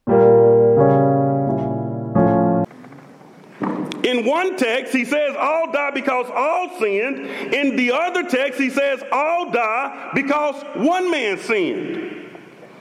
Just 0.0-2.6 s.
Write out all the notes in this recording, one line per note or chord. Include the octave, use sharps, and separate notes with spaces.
A#2 G3 A#3
C#3 G3 C#4
A#2 G3 C#4 E4
A2 F3 A3 C#4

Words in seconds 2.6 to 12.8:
In one text, he says all die because all sinned. In the other text, he says all die because one man sinned.